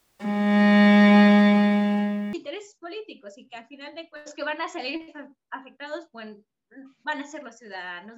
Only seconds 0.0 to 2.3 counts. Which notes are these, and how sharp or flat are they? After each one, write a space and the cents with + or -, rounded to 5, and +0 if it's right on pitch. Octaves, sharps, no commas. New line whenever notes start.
G#3 -15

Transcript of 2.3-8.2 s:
intereses políticos y que al final de cuentas que van a salir afectados, van a ser los ciudadanos,